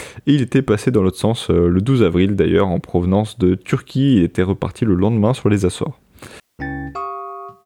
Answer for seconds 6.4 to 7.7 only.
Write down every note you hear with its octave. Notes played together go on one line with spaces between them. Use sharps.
C#2 C#3 C#4 E4 G5 A6
G4 F5 C#6 D#6